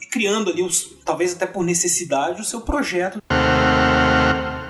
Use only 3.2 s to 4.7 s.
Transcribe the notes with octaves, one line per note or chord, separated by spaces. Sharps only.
D#2 C3 A3 C5 F#5 F6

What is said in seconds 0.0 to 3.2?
criando ali os talvez até por necessidade o seu projeto